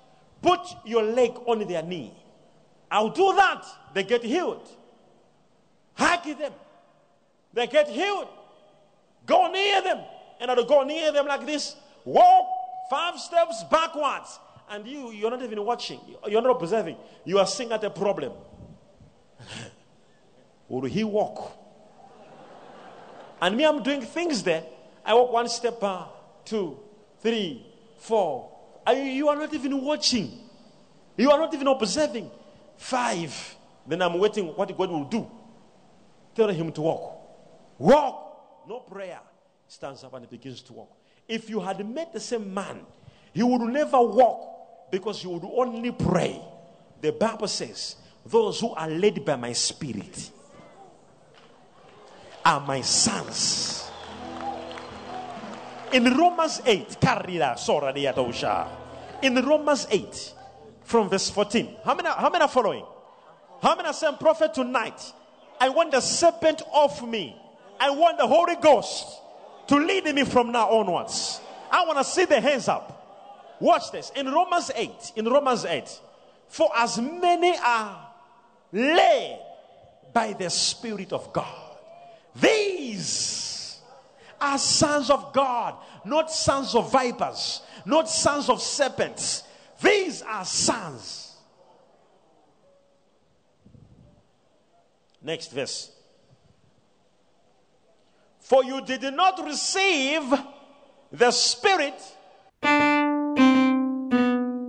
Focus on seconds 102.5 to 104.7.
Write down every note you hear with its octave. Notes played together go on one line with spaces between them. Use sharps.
D4
C4
B3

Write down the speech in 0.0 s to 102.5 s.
put your leg on their knee. I'll do that. They get healed. Hug them. They get healed. Go near them. And I'll go near them like this. Walk five steps backwards. And you, you're not even watching. You're not observing. You are seeing at a problem. Will he walk? And me, I'm doing things there. I walk one step, uh, two, three, four. And you- you are not even watching. You are not even observing. Five. Then I'm waiting what God will do. Tell him to walk. Walk. No prayer. Stands up and begins to walk. If you had met the same man, he would never walk because he would only pray. The Bible says, Those who are led by my spirit are my sons. In Romans 8, Karira Sora de Yadosha. In Romans 8, from verse 14. How many, how many are following? How many are saying, Prophet, tonight, I want the serpent off me. I want the Holy Ghost to lead me from now onwards. I want to see the hands up. Watch this. In Romans 8, in Romans 8, for as many are led by the Spirit of God, these are sons of God, not sons of vipers, not sons of serpents. These are sons. Next verse. For you did not receive the spirit